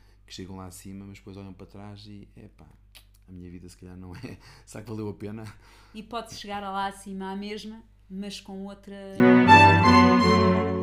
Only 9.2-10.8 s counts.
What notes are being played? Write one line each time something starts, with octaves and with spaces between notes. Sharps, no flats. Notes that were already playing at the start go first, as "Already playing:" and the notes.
Already playing: B2 F#3 B3
G2 E3 G3 A5
F#2 F#3 B3 C6
F#2 F#3 A3 C6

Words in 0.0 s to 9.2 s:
que chegam lá acima, mas depois olham para trás e, epá, a minha vida se calhar não é. Será que valeu a pena? E pode chegar lá acima à mesma, mas com outra.